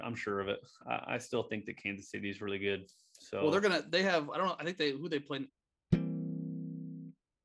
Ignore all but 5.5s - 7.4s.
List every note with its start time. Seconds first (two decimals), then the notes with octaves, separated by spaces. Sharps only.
5.92 E3 G3 A#3 C4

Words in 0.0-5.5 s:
I'm sure of it. I, I still think that Kansas City is really good. So Well, they're gonna. They have. I don't know. I think they who they play.